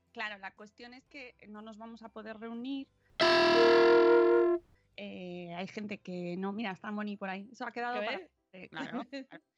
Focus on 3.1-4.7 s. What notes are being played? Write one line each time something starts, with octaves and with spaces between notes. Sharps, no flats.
F4 E5
A#4